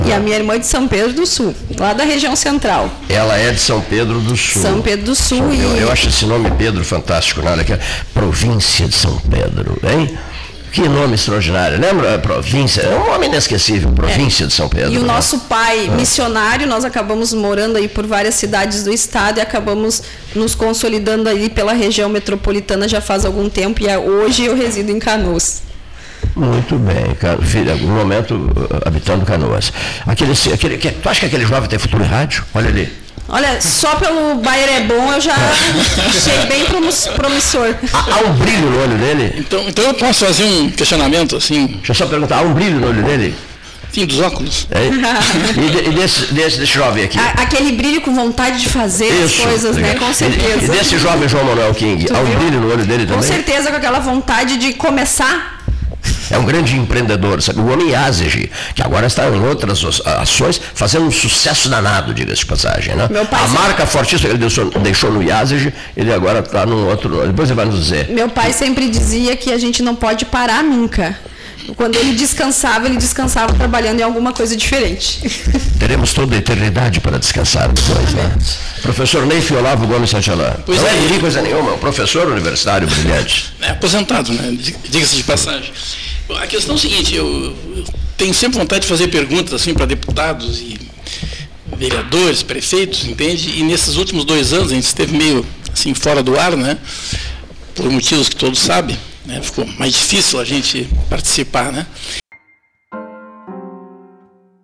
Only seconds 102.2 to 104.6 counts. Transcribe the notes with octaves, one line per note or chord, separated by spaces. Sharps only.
C7
A3 D#4 C5 C6 F6
F#3 G3 C4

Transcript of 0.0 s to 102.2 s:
e a minha irmã é de São Pedro do Sul, lá da região central. Ela é de São Pedro do Sul. São Pedro do Sul. São, e... eu, eu, acho esse nome Pedro fantástico, nada que é província de São Pedro, hein? Que nome extraordinário. Lembra a província? É um nome inesquecível, província é. de São Pedro. E o né? nosso pai, ah. missionário, nós acabamos morando aí por várias cidades do estado e acabamos nos consolidando aí pela região metropolitana já faz algum tempo e é, hoje eu resido em Canoas. Muito bem, filha, no momento uh, habitando Canoas. Aquele, aquele, tu acha que aquele jovem tem futuro em rádio? Olha ali. Olha, só pelo Bayer é bom eu já achei bem promissor. Há, um brilho no olho dele? Então, então eu posso fazer um questionamento assim? Deixa eu só perguntar, há um brilho no olho dele? Sim, dos óculos. É? e, de, e desse, desse, desse, jovem aqui? A, aquele brilho com vontade de fazer Isso, as coisas, né? Com certeza. E, e desse jovem João Manuel King, tu há um viu? brilho no olho dele também? Com certeza, com aquela vontade de começar é um grande empreendedor, sabe? O homem Yazeg, que agora está em outras ações, fazendo um sucesso danado, diga-se de passagem. Né? a marca fortíssima que ele deixou, deixou no Yazeg, ele agora está num outro. Depois ele vai nos dizer. Meu pai sempre dizia que a gente não pode parar nunca. Quando ele descansava, ele descansava trabalhando em alguma coisa diferente. Teremos toda a eternidade para descansar depois, né? Professor Neif Olavo Gomes Santelã. Pois não é, é coisa nenhuma, é um professor universitário brilhante. É aposentado, né? Diga-se de passagem. A questão é a seguinte, eu, eu tenho sempre vontade de fazer perguntas assim para deputados e vereadores, prefeitos, entende? E nesses últimos dois anos a gente esteve meio assim fora do ar, né? Por motivos que todos sabem, né? Ficou mais difícil a gente participar, né?